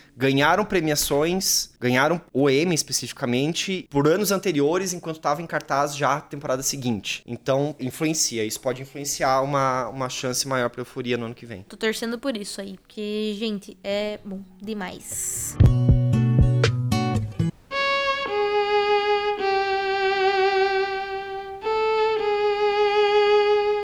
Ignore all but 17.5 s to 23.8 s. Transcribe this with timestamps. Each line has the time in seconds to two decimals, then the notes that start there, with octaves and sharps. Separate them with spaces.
17.73 C#5
18.29 G#4
19.40 G4
21.63 A4
22.20 G#4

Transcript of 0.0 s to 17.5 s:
ganharam premiações, ganharam o Emmy especificamente, por anos anteriores, enquanto estava em cartaz já a temporada seguinte. Então, influencia. Isso pode influenciar uma, uma chance maior pra Euforia no ano que vem. Tô torcendo por isso aí, porque, gente, é bom demais.